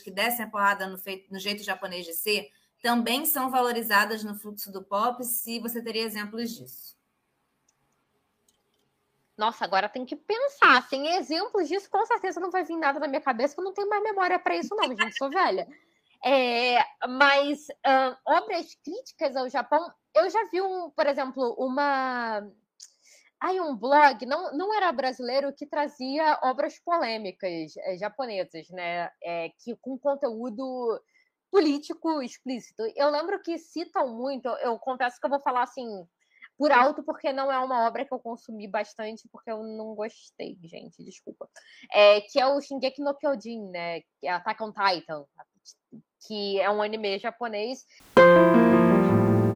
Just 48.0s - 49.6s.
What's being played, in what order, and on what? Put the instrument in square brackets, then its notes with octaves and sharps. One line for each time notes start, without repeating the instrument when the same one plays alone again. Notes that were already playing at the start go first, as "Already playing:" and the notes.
[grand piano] F3 [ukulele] C5
[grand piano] E4
A#3
F3
G3
A2
A2